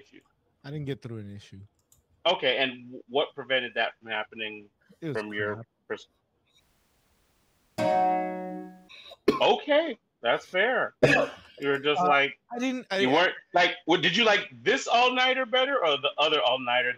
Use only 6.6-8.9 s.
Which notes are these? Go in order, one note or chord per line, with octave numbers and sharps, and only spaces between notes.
F#3 D#4 F#4